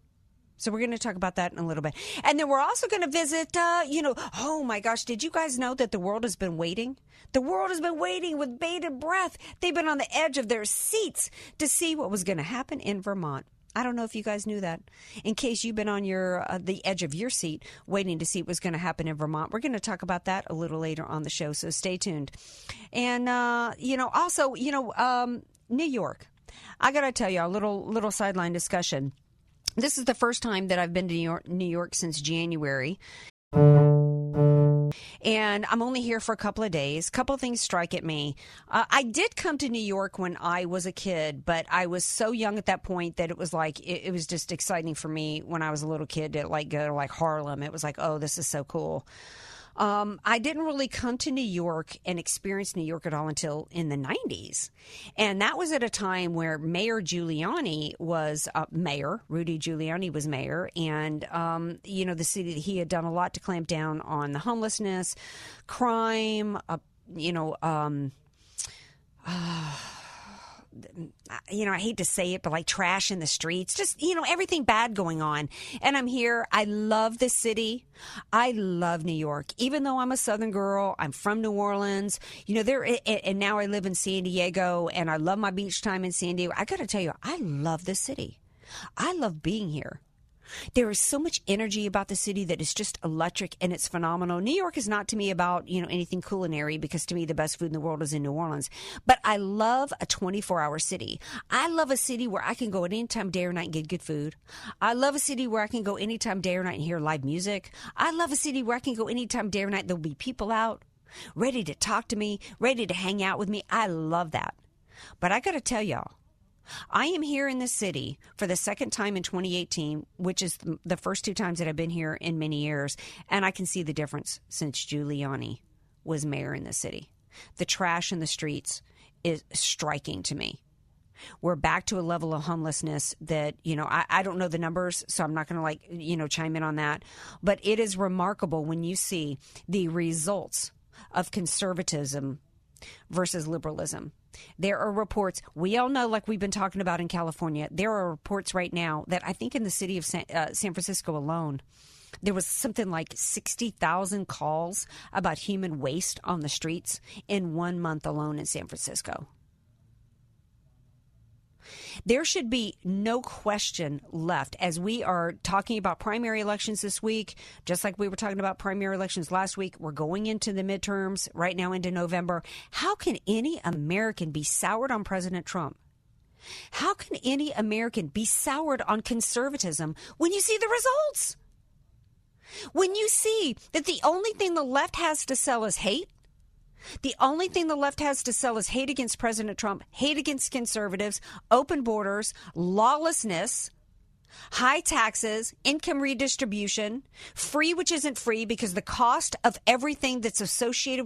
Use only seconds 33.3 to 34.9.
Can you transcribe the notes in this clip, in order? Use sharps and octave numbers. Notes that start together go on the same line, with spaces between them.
D3
D3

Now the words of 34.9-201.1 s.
and I'm only here for a couple of days. A couple of things strike at me. Uh, I did come to New York when I was a kid, but I was so young at that point that it was like it, it was just exciting for me when I was a little kid to like go to like Harlem. It was like, oh, this is so cool. Um, I didn't really come to New York and experience New York at all until in the 90s. And that was at a time where Mayor Giuliani was uh, mayor, Rudy Giuliani was mayor. And, um, you know, the city, he had done a lot to clamp down on the homelessness, crime, uh, you know, um, uh, you know, I hate to say it, but like trash in the streets, just, you know, everything bad going on. And I'm here. I love the city. I love New York. Even though I'm a Southern girl, I'm from New Orleans, you know, there, and now I live in San Diego and I love my beach time in San Diego. I got to tell you, I love the city. I love being here. There is so much energy about the city that is just electric and it's phenomenal. New York is not to me about, you know, anything culinary because to me the best food in the world is in New Orleans. But I love a 24 hour city. I love a city where I can go at any time, day or night and get good food. I love a city where I can go anytime, day or night and hear live music. I love a city where I can go anytime, day or night. There'll be people out ready to talk to me, ready to hang out with me. I love that. But I got to tell y'all, I am here in the city for the second time in 2018, which is the first two times that I've been here in many years, and I can see the difference since Giuliani was mayor in the city. The trash in the streets is striking to me. We're back to a level of homelessness that, you know, I, I don't know the numbers, so I'm not going to like, you know, chime in on that. But it is remarkable when you see the results of conservatism versus liberalism. There are reports, we all know, like we've been talking about in California, there are reports right now that I think in the city of San, uh, San Francisco alone, there was something like 60,000 calls about human waste on the streets in one month alone in San Francisco. There should be no question left as we are talking about primary elections this week, just like we were talking about primary elections last week. We're going into the midterms right now into November. How can any American be soured on President Trump? How can any American be soured on conservatism when you see the results? When you see that the only thing the left has to sell is hate, the only thing the left has to sell is hate against President Trump, hate against conservatives, open borders, lawlessness, high taxes, income redistribution, free, which isn't free because the cost of everything that's associated